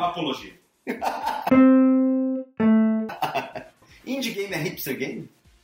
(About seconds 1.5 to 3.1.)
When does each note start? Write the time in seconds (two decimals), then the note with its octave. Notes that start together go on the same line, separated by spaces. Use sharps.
1.51 C4
2.60 A3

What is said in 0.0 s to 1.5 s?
Apologia.